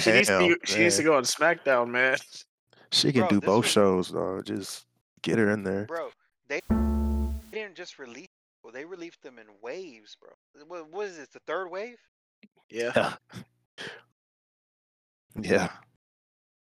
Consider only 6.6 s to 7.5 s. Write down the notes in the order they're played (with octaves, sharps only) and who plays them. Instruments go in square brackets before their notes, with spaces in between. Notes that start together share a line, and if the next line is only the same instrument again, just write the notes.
[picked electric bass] C#2 A3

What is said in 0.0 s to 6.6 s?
she, needs to, she needs to go on SmackDown, man. She can Bro, do both was- shows, though. Just get her in there. bro. They